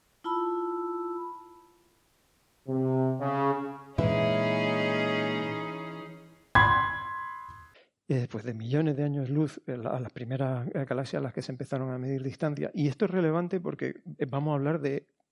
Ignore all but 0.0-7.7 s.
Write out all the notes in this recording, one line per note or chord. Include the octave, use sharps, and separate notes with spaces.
E4 F4 A5 B5 E6
C3
C#3
A#2 E3 G#3 C#4 D#4 E4 G#4
B5 C6 G#6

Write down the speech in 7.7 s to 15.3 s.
eh, pues de millones de años luz a las primeras galaxias a las que se empezaron a medir distancia. Y esto es relevante porque eh, vamos a hablar de